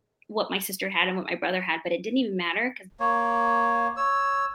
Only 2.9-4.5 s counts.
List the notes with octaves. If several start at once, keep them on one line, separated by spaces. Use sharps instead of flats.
A#3 C#5
C#5 E6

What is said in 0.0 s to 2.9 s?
what my sister had and what my brother had, but it didn't even matter because